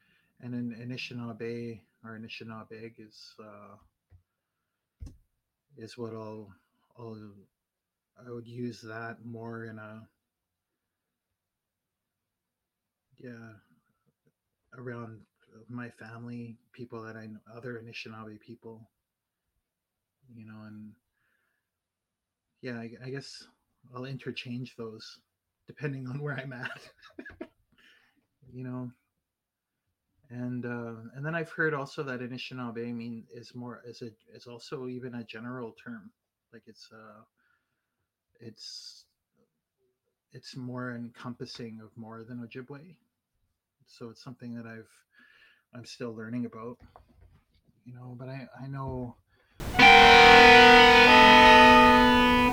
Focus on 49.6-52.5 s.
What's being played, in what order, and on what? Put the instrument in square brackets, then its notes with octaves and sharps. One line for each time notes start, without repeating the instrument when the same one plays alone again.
[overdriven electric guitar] B3 G5 [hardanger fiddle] A#4 F#5
[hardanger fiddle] A4 D#5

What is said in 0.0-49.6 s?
And in Anishinaabe or Anishinaabe is uh, is what I'll I'll I would use that more in a yeah around my family, people that I know, other Anishinaabe people, you know, and yeah, I, I guess I'll interchange those depending on where I'm at, you know. And uh, and then I've heard also that Anishinaabe mean is more is a is also even a general term, like it's uh it's it's more encompassing of more than Ojibwe. So it's something that I've I'm still learning about, you know. But I I know